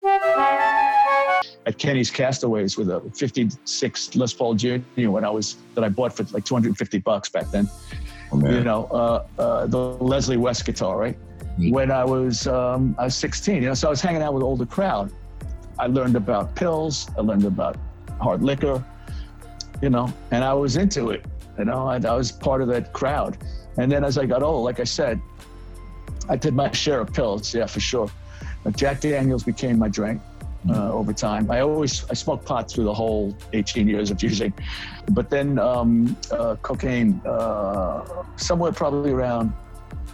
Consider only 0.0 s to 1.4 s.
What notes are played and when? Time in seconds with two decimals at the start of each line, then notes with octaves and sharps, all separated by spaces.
0.03 G4
0.21 E5
0.37 C#4
0.57 A5
0.76 G#5
0.90 G#5
1.05 C#5
1.27 F#5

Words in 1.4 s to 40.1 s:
at Kenny's Castaways with a 56 Les Paul Jr. when I was that I bought for like 250 bucks back then. Oh, you know, uh, uh, the Leslie West guitar, right? Mm-hmm. When I was um, I was 16, you know, so I was hanging out with older crowd. I learned about pills. I learned about hard liquor, you know, and I was into it. You know, I, I was part of that crowd. And then as I got old, like I said, I did my share of pills, yeah, for sure. Jack Daniels became my drink uh, over time. I always I smoked pot through the whole 18 years of using, but then um, uh, cocaine uh, somewhere probably around